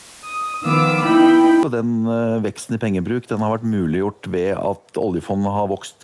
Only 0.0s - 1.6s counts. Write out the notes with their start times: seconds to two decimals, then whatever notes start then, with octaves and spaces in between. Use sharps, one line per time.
0.25 D#6
0.63 D#3 F3 B3 F5 D6 E6
1.03 B3 D#4 E4 G5 B5